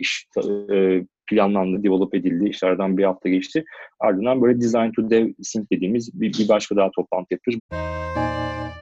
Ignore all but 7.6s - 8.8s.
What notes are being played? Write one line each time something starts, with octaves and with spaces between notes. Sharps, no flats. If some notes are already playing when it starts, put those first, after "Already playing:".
E2 D#4 C5
A#2 D#4 D5 G#5